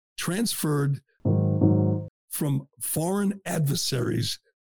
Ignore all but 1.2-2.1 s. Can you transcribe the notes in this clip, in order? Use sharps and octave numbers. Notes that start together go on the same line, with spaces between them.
G#2 D#3 F#3
G#2 D#3 F#3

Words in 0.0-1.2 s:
transferred